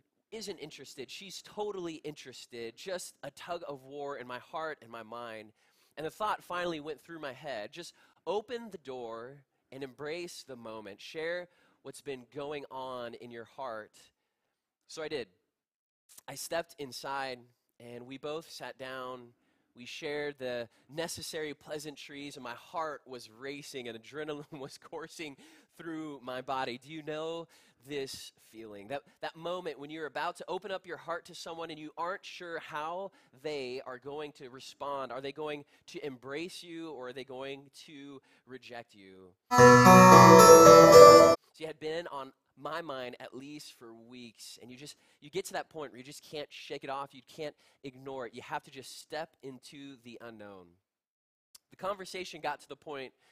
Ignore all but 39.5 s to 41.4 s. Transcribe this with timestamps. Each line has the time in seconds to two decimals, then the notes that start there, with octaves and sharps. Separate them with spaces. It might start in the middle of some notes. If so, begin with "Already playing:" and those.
Already playing: B3 E6
39.58 B2
39.85 F#3
40.12 E3 D6
40.31 B4
40.39 A4
40.48 B4
40.66 E3 D5
40.84 D5
40.92 D4 B4
41.01 D5
41.20 E5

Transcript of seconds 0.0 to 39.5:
isn't interested. She's totally interested. Just a tug of war in my heart and my mind. And the thought finally went through my head just open the door and embrace the moment. Share what's been going on in your heart. So I did. I stepped inside and we both sat down we shared the necessary pleasantries, and my heart was racing and adrenaline was coursing through my body. Do you know this feeling? That, that moment when you're about to open up your heart to someone and you aren't sure how they are going to respond. Are they going to embrace you or are they going to reject you?